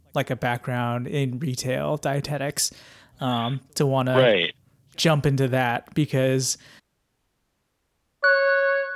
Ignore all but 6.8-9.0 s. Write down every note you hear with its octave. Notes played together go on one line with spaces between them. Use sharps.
C#5 F#6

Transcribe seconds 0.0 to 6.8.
like a background in retail dietetics um, to want to jump into that because,